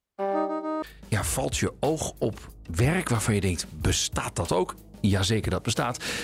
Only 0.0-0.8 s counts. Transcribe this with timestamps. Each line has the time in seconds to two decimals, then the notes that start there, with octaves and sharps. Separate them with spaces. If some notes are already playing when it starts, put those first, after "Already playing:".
0.19 G3
0.34 D#4
0.48 D#4
0.62 D#4